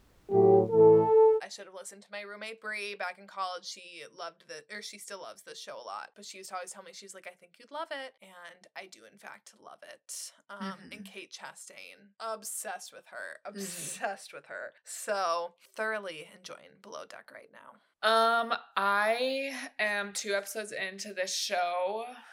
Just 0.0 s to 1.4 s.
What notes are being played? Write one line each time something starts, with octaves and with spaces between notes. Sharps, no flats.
A2 F#3 A3 G4
A2 E3 A3 A4